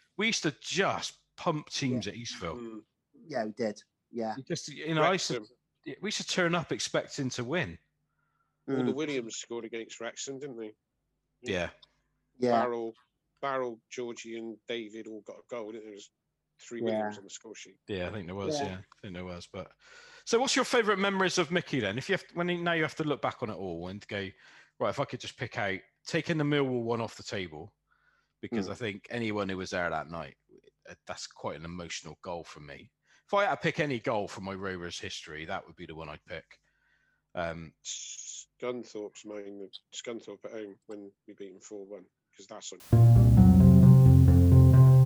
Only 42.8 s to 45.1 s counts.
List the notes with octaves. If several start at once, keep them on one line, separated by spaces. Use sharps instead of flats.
A#2
C2
F2 F#3
C3
C3
F2
F2
C3
C3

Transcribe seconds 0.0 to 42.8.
we used to just pump teams at Eastville. Mm. Yeah, we did. Yeah. You Just you know, I used to, we used to turn up expecting to win. All the Mm, Williams scored against Wrexham, didn't they? Yeah, yeah. Barrel, Barrel, Georgie, and David all got a goal. Didn't there? there was three Yeah. Williams on the score sheet. yeah, I think there was. Yeah. Yeah, I think there was. But so, what's your favourite memories of Mickey then? If you have when you, now you have to look back on it all and go, right, if I could just pick out taking the Millwall one off the table, because Hmm. I think anyone who was there that night, uh, that's quite an emotional goal for me. If I had to pick any goal from my Rovers history, that would be the one I'd pick. Um, Scunthorpe's mine, Scunthorpe at home when we beat him 4 1, because that's on